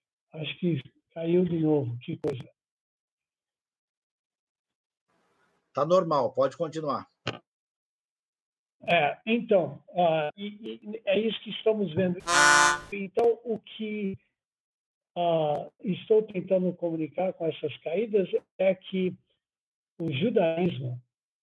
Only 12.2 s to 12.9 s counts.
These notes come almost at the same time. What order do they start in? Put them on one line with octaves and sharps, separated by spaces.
F3 D3 D4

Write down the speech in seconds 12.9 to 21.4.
Então, o que uh, estou tentando comunicar com essas caídas é que o judaísmo,